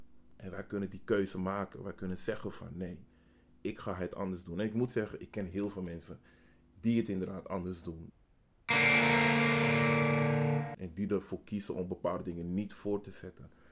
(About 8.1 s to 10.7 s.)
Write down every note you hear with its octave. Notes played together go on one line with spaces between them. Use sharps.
D3 A#3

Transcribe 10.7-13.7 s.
En die ervoor kiezen om bepaalde dingen niet voor te zetten.